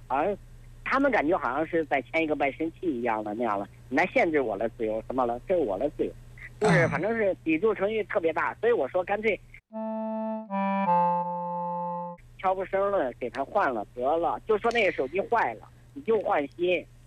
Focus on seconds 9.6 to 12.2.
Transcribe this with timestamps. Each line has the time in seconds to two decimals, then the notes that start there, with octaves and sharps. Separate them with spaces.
9.73 A3
10.48 G3
10.86 F3
11.23 F3